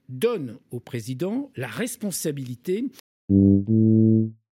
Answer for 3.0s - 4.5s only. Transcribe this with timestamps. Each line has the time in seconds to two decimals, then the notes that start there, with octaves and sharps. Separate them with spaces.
3.30 G2
3.68 A2